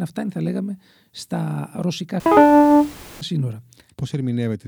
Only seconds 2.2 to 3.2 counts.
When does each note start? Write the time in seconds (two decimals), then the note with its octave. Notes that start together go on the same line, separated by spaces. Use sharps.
2.26 E4
2.31 G#4
2.37 D4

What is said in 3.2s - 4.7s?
σύνορα. Πώς ερμηνεύεται